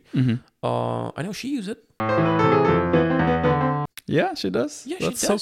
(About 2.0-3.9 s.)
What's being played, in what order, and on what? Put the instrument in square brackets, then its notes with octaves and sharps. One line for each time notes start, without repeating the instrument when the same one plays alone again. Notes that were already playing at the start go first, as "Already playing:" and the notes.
Already playing: [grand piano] A2
C5
E3
B4
C3 A4
G#4
A4
F2
E3 B3
C4
E2
B3
D3 B3
C4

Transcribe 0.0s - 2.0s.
Mhm. Uh, I know she uses it.